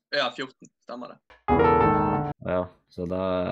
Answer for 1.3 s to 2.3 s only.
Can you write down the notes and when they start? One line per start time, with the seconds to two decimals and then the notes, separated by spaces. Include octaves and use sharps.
1.48 E1 E2 C#3 E3 G#4
1.59 A#4
1.64 A4
1.80 A#1 G#2 D#3 A4
2.13 D3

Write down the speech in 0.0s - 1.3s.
Ja, 14. Stemmer det.